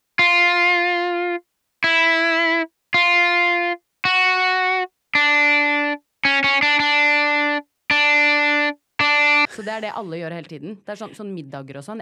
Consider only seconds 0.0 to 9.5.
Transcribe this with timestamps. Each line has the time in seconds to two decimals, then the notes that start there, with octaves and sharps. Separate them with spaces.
0.19 F4
1.84 E4
2.94 F4
4.05 F#4
5.15 D4
6.25 C#4
6.44 C#4
6.63 D4
6.80 D4
7.91 D4
9.00 D4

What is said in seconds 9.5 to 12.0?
Så det er det alle gjør hele tiden. Det er sånn, sånn middager og sånn.